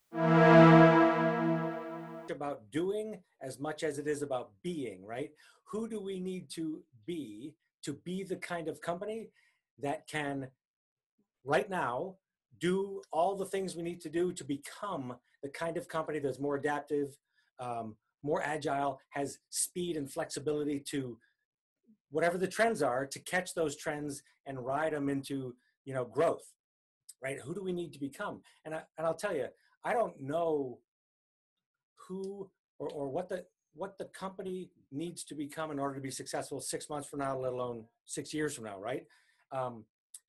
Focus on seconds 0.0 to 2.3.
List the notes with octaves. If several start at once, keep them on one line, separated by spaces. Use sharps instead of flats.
E3 A#3 E4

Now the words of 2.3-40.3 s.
about doing as much as it is about being right? Who do we need to be to be the kind of company that can right now do all the things we need to do to become the kind of company that's more adaptive, um, more agile, has speed and flexibility to whatever the trends are to catch those trends and ride them into you know growth right? Who do we need to become? And, I, and i'll tell you i don't know who or, or what the what the company needs to become in order to be successful six months from now let alone six years from now right? Um,